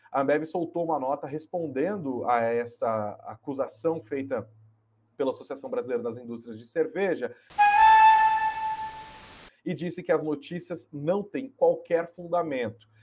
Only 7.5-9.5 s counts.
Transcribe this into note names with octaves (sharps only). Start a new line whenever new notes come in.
G#5
A5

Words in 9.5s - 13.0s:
e disse que as notícias não têm qualquer fundamento.